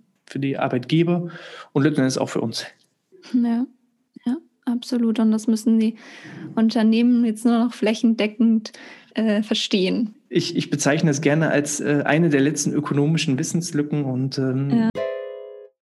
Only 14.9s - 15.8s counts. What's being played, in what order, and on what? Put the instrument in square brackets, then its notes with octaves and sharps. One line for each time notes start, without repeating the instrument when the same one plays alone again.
[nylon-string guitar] G#4 B4 C5 D5 E5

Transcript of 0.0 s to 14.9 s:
für die Arbeitgeber und letztendlich auch für uns. Ja. Absolut. Und das müssen die Unternehmen jetzt nur noch flächendeckend äh, verstehen. Ich, ich, bezeichne es gerne als äh, eine der letzten ökonomischen Wissenslücken und ähm, ja.